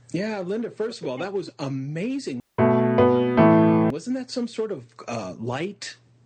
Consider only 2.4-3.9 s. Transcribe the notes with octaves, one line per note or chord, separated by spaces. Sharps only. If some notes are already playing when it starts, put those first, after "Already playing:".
B2 A3
B2 B3
A2 E3 A3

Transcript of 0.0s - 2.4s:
Yeah, Linda, first of all, that was amazing.